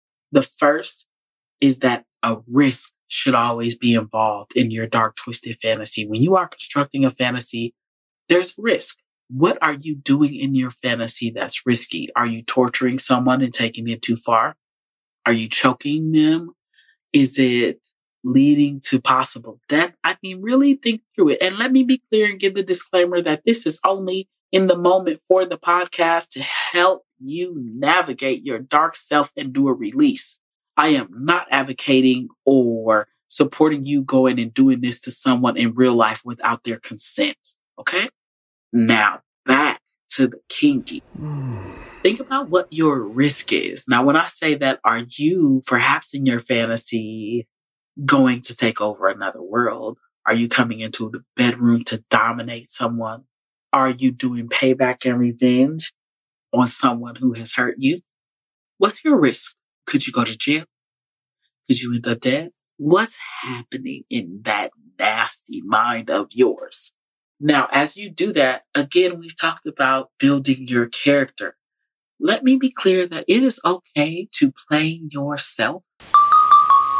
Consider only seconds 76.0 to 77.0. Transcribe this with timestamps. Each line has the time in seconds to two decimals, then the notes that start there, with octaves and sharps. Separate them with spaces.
76.14 D6
76.32 D#6
76.51 D6
76.70 C#6